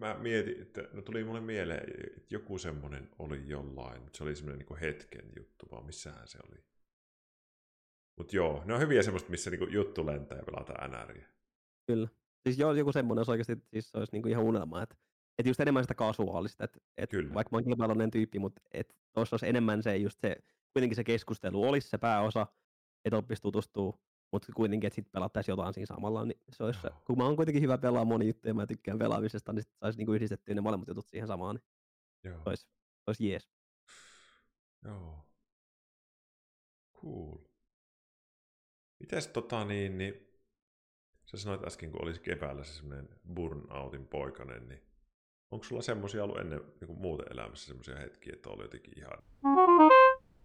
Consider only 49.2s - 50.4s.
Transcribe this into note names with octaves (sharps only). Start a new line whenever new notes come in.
C#4
F#4
F4
D#4
C5